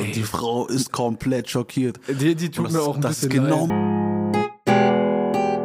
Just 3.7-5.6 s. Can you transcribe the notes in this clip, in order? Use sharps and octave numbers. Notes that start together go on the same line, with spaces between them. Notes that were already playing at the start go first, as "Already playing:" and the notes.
Already playing: G#2 F3 G#3
G#4
E2 B2 G#3 G4
G4